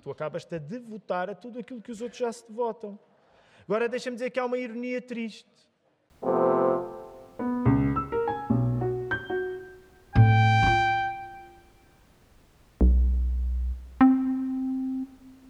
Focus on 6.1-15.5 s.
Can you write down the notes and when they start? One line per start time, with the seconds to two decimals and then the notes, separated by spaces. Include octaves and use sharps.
6.22 C3 F3 A3 B3
7.39 B3
7.66 C#2
7.96 E6
8.12 A#4
8.28 G#5
8.50 B1
8.81 F#4
9.11 G6
9.30 F#4
10.15 A2 C4 G5
10.63 D#4 F4
12.81 B1
14.01 C4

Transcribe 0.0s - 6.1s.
Tu acabas-te a devotar a tudo aquilo que os outros já se devotam. Agora deixa-me dizer que há uma ironia triste.